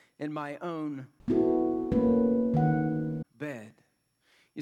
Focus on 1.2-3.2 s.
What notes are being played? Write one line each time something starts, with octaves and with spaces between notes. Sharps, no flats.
B3 C4 E4 F#4 A4
A3 A#3 C#4 B4
D#3 A3 F#5